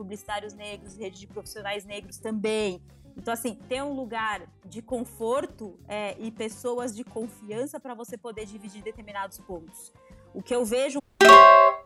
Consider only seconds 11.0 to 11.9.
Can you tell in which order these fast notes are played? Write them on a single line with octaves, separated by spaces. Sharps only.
G4 E5 C#5 C5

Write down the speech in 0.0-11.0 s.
publicitários negros, rede de profissionais negros também. Então, assim, ter um lugar de conforto é, e pessoas de confiança para você poder dividir determinados pontos. O que eu vejo